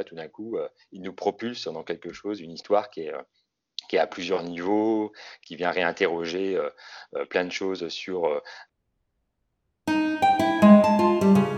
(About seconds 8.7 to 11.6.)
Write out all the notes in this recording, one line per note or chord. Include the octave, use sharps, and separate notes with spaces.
D#4
G5
E4
G#3
A5
F4
G3
C#3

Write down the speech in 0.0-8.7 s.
tout d'un coup, euh, il nous propulse dans quelque chose, une histoire qui est qui est à plusieurs niveaux, qui vient réinterroger plein de choses sur